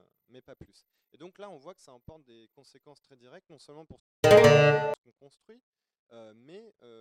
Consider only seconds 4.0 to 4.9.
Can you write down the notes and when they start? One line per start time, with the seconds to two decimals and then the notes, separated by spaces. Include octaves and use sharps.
4.24 D#3
4.31 G#3
4.37 A#3
4.44 D3